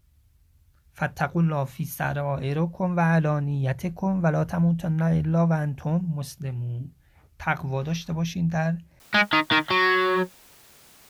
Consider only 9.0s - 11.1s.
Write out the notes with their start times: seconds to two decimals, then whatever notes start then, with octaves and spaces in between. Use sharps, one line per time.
9.15 G#3
9.33 D#3
9.52 D#3
9.71 F#3